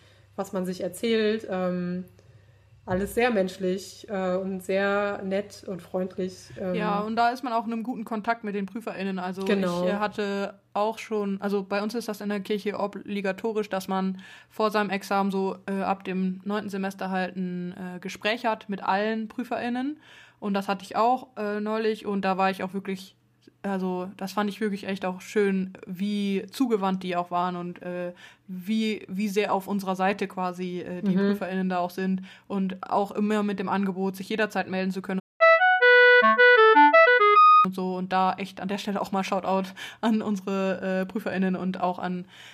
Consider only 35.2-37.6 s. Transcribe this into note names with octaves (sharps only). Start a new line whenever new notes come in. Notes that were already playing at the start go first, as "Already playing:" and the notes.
E5
F#5
B4
A3
B4
A4
D4
E5
B4
G#4
D#6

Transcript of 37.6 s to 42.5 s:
und so und da echt an der Stelle auch mal Shoutout an unsere äh, PrüferInnen und auch an